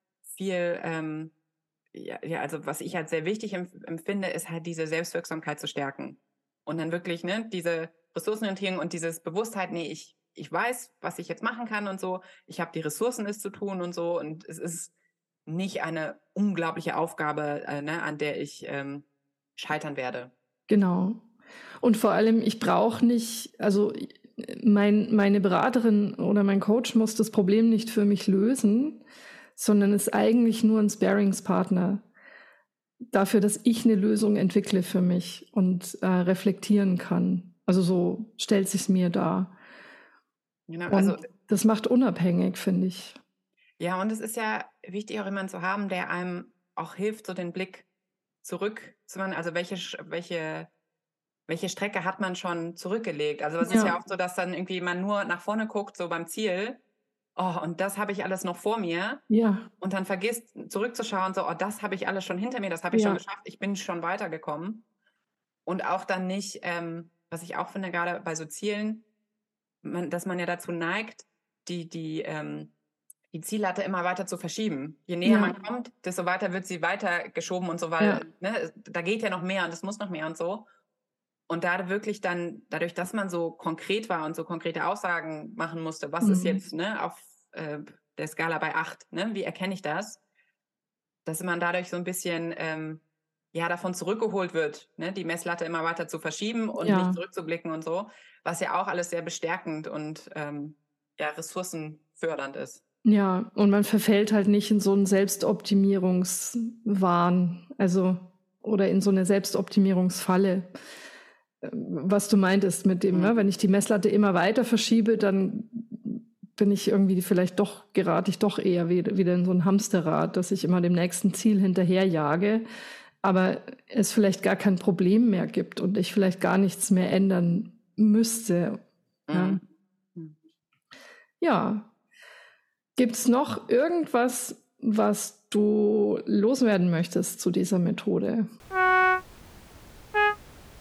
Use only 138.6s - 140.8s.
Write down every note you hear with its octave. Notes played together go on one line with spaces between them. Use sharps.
F#4
G#4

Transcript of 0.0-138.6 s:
viel, ähm, ja, ja, also was ich halt sehr wichtig empfinde, ist halt diese Selbstwirksamkeit zu stärken. Und dann wirklich, ne, diese Ressourcenorientierung und dieses Bewusstheit, nee, ich ich weiß, was ich jetzt machen kann und so. Ich habe die Ressourcen, es zu tun und so. Und es ist nicht eine unglaubliche Aufgabe, äh, ne, an der ich ähm, scheitern werde. Genau. Und vor allem, ich brauche nicht, also mein, meine Beraterin oder mein Coach muss das Problem nicht für mich lösen, sondern ist eigentlich nur ein Sparingspartner dafür, dass ich eine Lösung entwickle für mich und äh, reflektieren kann. Also so stellt sich's mir dar. Genau, also und das macht unabhängig, finde ich. Ja, und es ist ja wichtig, auch jemanden zu haben, der einem auch hilft, so den Blick zurück zu machen. Also welche, welche, welche Strecke hat man schon zurückgelegt? Also es ja. ist ja oft so, dass dann irgendwie man nur nach vorne guckt, so beim Ziel. Oh, und das habe ich alles noch vor mir. Ja. Und dann vergisst zurückzuschauen, so, oh, das habe ich alles schon hinter mir, das habe ich ja. schon geschafft, ich bin schon weitergekommen. Und auch dann nicht, ähm, was ich auch finde, gerade bei so Zielen, man, dass man ja dazu neigt, die, die, ähm, die Ziellatte immer weiter zu verschieben. Je näher ja. man kommt, desto weiter wird sie weiter geschoben und so weiter. Ja. Ne, da geht ja noch mehr und es muss noch mehr und so. Und da wirklich dann, dadurch, dass man so konkret war und so konkrete Aussagen machen musste, was mhm. ist jetzt ne, auf äh, der Skala bei acht, ne, wie erkenne ich das? Dass man dadurch so ein bisschen ähm, ja davon zurückgeholt wird, ne, die Messlatte immer weiter zu verschieben und ja. nicht zurückzublicken und so, was ja auch alles sehr bestärkend und ähm, ja ressourcenfördernd ist. Ja, und man verfällt halt nicht in so einen Selbstoptimierungswahn, also oder in so eine Selbstoptimierungsfalle. Was du meintest mit dem, mhm. ne, wenn ich die Messlatte immer weiter verschiebe, dann bin ich irgendwie vielleicht doch, gerate ich doch eher wieder in so ein Hamsterrad, dass ich immer dem nächsten Ziel hinterherjage, aber es vielleicht gar kein Problem mehr gibt und ich vielleicht gar nichts mehr ändern müsste. Mhm. Ja. ja, Gibt's noch irgendwas, was du loswerden möchtest zu dieser Methode?